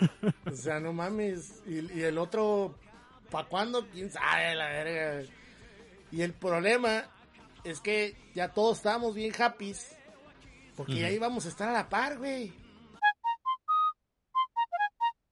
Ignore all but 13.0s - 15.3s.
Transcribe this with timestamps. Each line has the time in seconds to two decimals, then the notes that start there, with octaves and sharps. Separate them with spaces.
13.02 G#5
13.24 A#5
13.46 C6
13.69 D#6
14.35 C6
14.57 A#5
14.72 F5
14.79 G#5
15.01 A#5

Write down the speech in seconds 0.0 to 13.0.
O sea, no mames. Y, y el otro, ¿pa' cuándo? ¿Quién sabe la verga? Y el problema es que ya todos estábamos bien happy. Porque ya íbamos a estar a la par, güey.